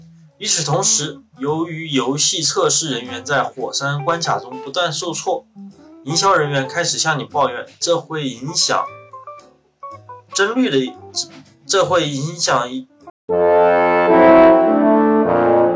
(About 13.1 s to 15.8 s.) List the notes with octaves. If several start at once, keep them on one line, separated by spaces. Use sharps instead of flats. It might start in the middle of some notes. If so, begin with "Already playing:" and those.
F2 A4
F#3 C4 E4
A3 D4
F2 A#2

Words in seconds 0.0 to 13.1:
与此同时，由于游戏测试人员在火山关卡中不断受挫，营销人员开始向你抱怨，这会影响帧率的，这会影响